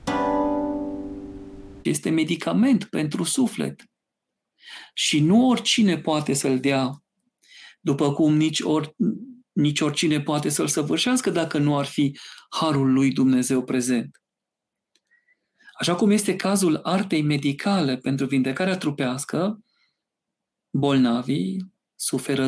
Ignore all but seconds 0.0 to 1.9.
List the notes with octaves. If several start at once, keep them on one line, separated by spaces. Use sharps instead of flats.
G3 B3 C#4 D4 B4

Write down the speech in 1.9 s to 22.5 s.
este medicament pentru suflet. Și nu oricine poate să-l dea, după cum nici, or, nici oricine poate să-l săvârșească dacă nu ar fi harul lui Dumnezeu prezent. Așa cum este cazul artei medicale pentru vindecarea trupească, bolnavii suferă